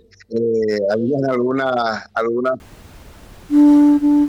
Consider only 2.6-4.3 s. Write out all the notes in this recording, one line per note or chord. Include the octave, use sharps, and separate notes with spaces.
D4
D4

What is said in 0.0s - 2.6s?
eh, algunas, algunas